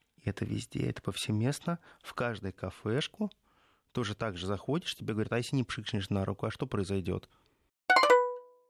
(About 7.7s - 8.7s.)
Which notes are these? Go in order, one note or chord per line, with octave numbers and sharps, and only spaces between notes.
F#5
C6
D5
B4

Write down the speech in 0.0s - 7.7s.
Это везде, это повсеместно, в каждой кафешку. Тоже так же заходишь, тебе говорят, а если не пшикнешь на руку, а что произойдет?